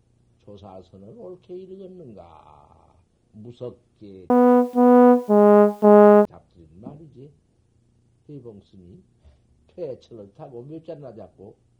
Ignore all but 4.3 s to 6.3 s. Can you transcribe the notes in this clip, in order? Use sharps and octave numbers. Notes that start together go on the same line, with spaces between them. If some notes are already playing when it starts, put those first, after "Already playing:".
Already playing: B3
B3
G#3
G#3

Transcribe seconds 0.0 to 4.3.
조사선을 옳게 이르겠는가? 무섭게